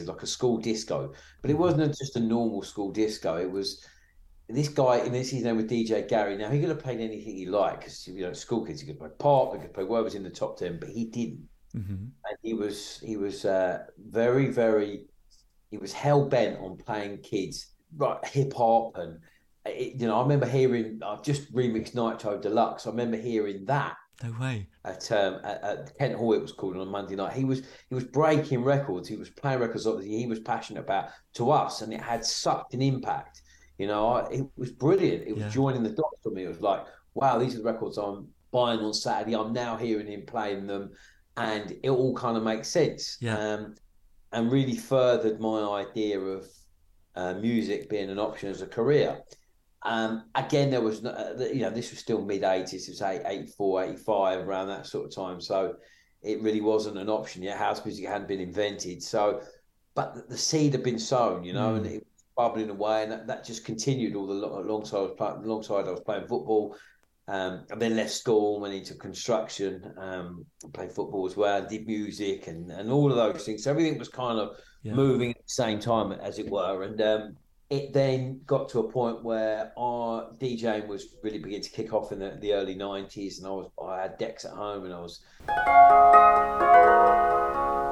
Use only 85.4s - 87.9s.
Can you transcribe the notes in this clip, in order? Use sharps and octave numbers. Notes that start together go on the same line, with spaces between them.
G#5
F#5
C#4 F5
G#3
G#3 D#5
G#3
F4 C#5
B4
G#3 A#4
B4
G#3
G#3
C#4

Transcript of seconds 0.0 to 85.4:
It was like a school disco, but it wasn't just a normal school disco. It was this guy, and this his name was DJ Gary. Now he could have played anything he liked because you know school kids he could play pop, he could play whatever was in the top ten, but he didn't Mm-hmm. and he was he was uh, very very he was hell bent on playing kids right. hip hop and it, you know I remember hearing I've just remixed Nitro Deluxe. I remember hearing that No way. at um at, at Kent Hall it was called on a Monday night. He was he was breaking records. He was playing records obviously he was passionate about to us and it had such an impact. You know I, it was brilliant. It was Yeah. joining the dots for me. It was like wow these are the records I'm buying on Saturday. I'm now hearing him playing them and it all kind of makes sense Yeah. um and really furthered my idea of uh, music being an option as a career um, again, there was, no- uh, you know, this was still mid 80s, it was eight- 84, 85, around that sort of time. So it really wasn't an option yet. House music hadn't been invented. So, but the- seed had been sown, you know, and it was bubbling away. And that, that just continued all the lo- alongside I was playing, alongside I was playing football. Um, and then left school, went into construction, um, played football as well, did music and, and all of those things. So everything was kind of Yeah. moving at the same time, as it were. And um, it then got to a point where our DJing was really beginning to kick off in the, the early '90s, and I was I had decks at home, and I was